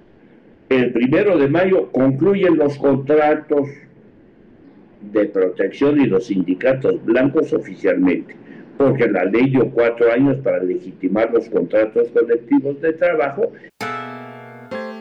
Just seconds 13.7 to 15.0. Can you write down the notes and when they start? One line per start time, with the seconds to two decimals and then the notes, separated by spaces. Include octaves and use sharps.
13.81 B2 A#3 G#4 A4 E5 F5 F#6
14.71 A3 G4 C5 G#6